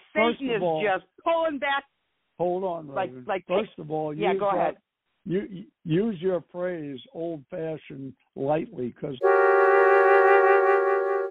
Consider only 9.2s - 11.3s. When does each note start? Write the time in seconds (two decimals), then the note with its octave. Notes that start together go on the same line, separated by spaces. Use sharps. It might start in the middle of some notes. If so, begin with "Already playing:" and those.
9.21 F#4 G4 A#4 C#5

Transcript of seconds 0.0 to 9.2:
satan is all, just pulling back hold on, like Raven. like First of all, yeah, go that- ahead. You, use your phrase "old-fashioned" lightly because